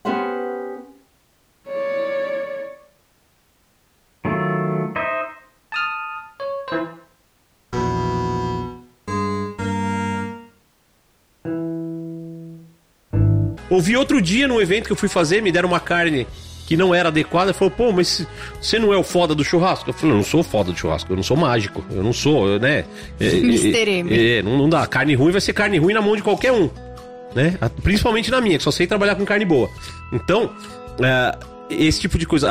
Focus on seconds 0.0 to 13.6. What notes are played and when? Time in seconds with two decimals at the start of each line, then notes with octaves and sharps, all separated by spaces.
0.05 B3 C#4 G4 B4 C5 F#5
1.68 C#5 D5
4.25 D#3 F#3 A3 F4
4.96 D#4 C5 D#5 E5
5.72 A5 D#6 F6
6.40 C#5
6.68 E3 C5
7.73 A#1 E2 B2
9.07 G2 G#3
9.58 G2 A#3
11.45 E3
13.13 G#1 E3 D4